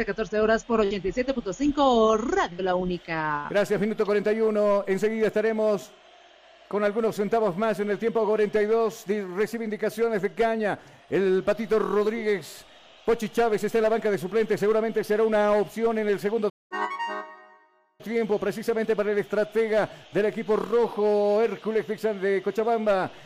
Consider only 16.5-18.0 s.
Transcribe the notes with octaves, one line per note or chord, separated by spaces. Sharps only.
G#3 D#4 F#4 A#5
B5
C#6
A#5
G#3 D#4 F#4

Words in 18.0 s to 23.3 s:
tiempo, precisamente para el estratega del equipo rojo, Hércules de Cochabamba.